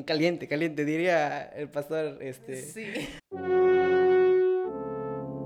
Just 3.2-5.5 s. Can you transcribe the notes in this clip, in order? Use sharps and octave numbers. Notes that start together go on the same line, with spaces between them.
F#2 C#3 F3 F#4
C#2 C#3 F3 A3 C4 A4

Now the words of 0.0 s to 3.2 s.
en caliente, caliente, diría el pastor este, Sí.